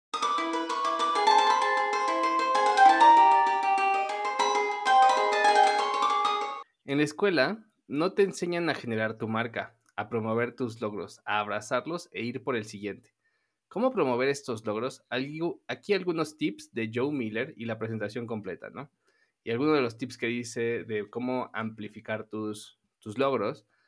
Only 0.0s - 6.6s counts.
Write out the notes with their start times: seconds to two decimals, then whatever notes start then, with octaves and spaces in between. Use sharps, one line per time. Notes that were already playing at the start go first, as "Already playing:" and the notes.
0.14 D#6
0.22 B4 D6
0.38 E4
0.53 B4
0.69 B4 C#6
0.85 E4 D6
0.99 B4 D6
1.15 G#4 G#5
1.27 A5
1.31 C5
1.38 A5
1.47 C5 B5
1.61 G#4 A5
1.77 G#4
1.93 C5
2.08 E4
2.23 C5
2.39 C5
2.55 G#4 G#5
2.66 C5 F#5
2.77 G5
2.85 E4 A5
3.00 D5 A#5
3.17 G4
3.31 D5
3.46 G4
3.63 G4
3.78 G4
3.94 D#5
4.09 G#4
4.25 C5
4.39 G#4 B5
4.55 G#4
4.71 G#4
4.86 C5 G5
5.02 D#5
5.09 B5
5.17 G#4
5.32 D#5 A5
5.44 G#4 G#5
5.55 G5
5.63 G#4 G#5
5.78 C#5 C6
5.94 C#5
6.02 D6
6.10 G#4
6.25 G#4 D#6
6.41 C#5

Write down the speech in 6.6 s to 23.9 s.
en la escuela no te enseñan a generar tu marca, a promover tus logros, a abrazarlos e ir por el siguiente. ¿Cómo promover estos logros? Aquí algunos tips de Joe Miller y la presentación completa, ¿no? Y algunos de los tips que dice de cómo amplificar tus, tus logros.